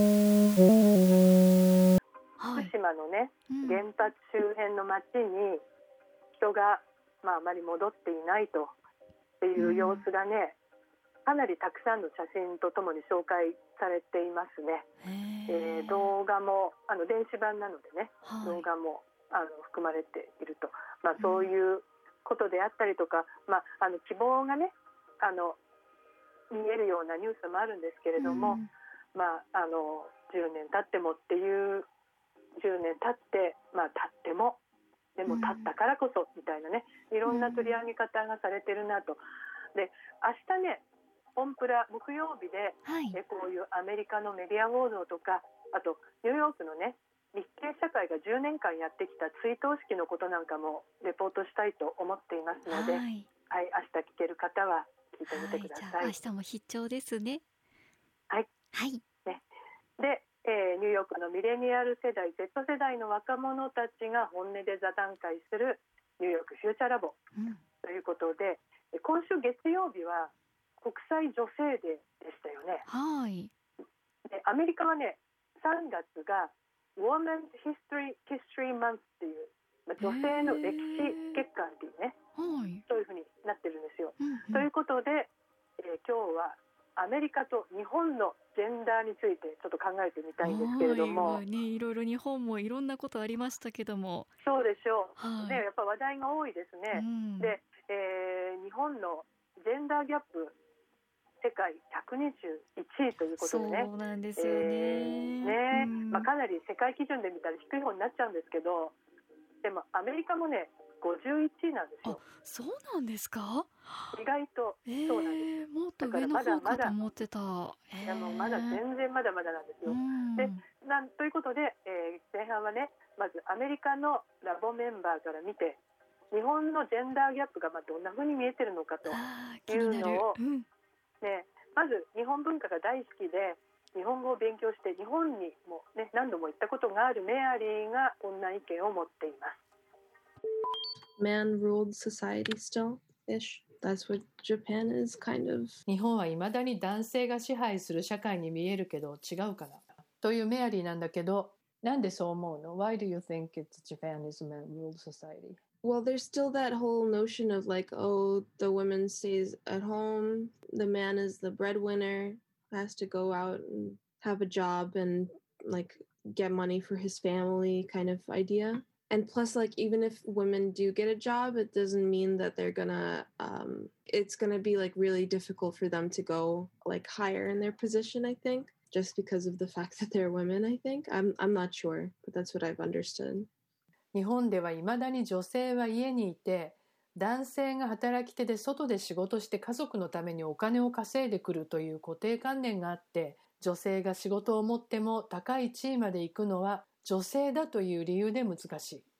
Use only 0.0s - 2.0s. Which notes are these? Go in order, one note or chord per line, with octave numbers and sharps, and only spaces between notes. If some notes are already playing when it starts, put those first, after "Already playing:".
Already playing: G#3
F#3
A3
G#3
F#3
F#3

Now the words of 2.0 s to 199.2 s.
はい。福島のね、うん。原発周辺の町に人が、まあ、あまり戻っていないとっていう様子がね、かなりたくさんの写真とともに紹介されていますね。へえー動画もあの電子版なのでね、はい。動画もあの含まれていると、まあ、そういうことであったりとか、まあ、あの希望がねあの見えるようなニュースもあるんですけれども、うん。まあ、あの10年経ってもっていう 10年経って、まあ、経っても でも経ったからこそみたいなねいろんな取り上げ方がされてるなと。で明日ね本プラ木曜日ではい。えこういうアメリカのメディア報道とかあとニューヨークのね 日系社会が10年間やってきた追悼式のことなんかもレポートしたいと思っていますので、はい。はい明日聞ける方は聞いてみてください。はい、じゃあ明日も必聴ですね。はい。はい。で、えーニューヨークのミレニアル世代 Z 世代の若者たちが本音で座談会する ニューヨークフューチャーラボうん。ということでえー今週月曜日は国際女性デーでしたよね。はい。でアメリカはね 3月が Women's History, History Month っていう、まあ、女性の歴史月間っていうねはい、そういうふうになってるんですよ。うんうん。ということで、えー今日はアメリカと日本のジェンダーについてちょっと考えてみたいんですけれども、はい。ね、いろいろ日本もいろんなことありましたけども、そうでしょう、はい。ね、やっぱ話題が多いですね。うん。で、えー日本のジェンダーギャップ世界 121位ということそでね。うなんですよね。えーねうんまあ、かなり世界基準で見たら低い方になっちゃうんですけどでもアメリカもね 51位なんですよそうなんですか？意外とえそうなんでー、もっと上の方かと思ってた。えいやもうまだ全然まだまだなんですよ。うんでなんということで、えー前半はねまずアメリカのラボメンバーから見て日本のジェンダーギャップがまあどんな風に見えてるのかと、いうのを。うんね、まず日本文化が大好きで日本語を勉強して日本にも、ね、何度も行ったことがあるメアリーがこんな意見を持っています。Man ruled society still ish. That's what Japan is kind of. 日本はいまだに男性が支配する社会に見えるけど違うから。というメアリーなんだけど、なんでそう思うの ?Why do you think it's Japan is a man-ruled society? Well, there's still that whole notion of like, oh, the woman stays at home, the man is the breadwinner, has to go out and have a job and like get money for his family kind of idea. And plus, like, even if women do get a job, it doesn't mean that they're gonna, um, it's gonna be like really difficult for them to go like higher in their position, I think, just because of the fact that they're women, I think. I'm, I'm not sure, but that's what I've understood. 日本ではいまだに女性は家にいて、男性が働き手で外で仕事して家族のためにお金を稼いでくるという固定観念があって、女性が仕事を持っても高い地位まで行くのは女性だという理由で難しい。